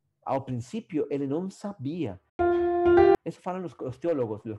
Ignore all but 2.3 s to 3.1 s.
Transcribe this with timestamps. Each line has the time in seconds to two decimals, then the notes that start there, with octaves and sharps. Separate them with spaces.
2.39 F4
2.86 F4
2.97 G4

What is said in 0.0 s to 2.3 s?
ao princípio ele não sabia.